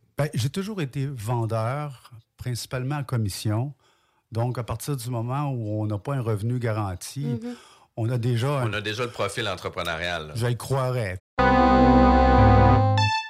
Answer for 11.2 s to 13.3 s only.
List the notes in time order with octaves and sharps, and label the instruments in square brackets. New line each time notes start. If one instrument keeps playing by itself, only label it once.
[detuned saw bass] C2 [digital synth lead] B3 [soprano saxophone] C4
[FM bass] G#2
[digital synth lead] A5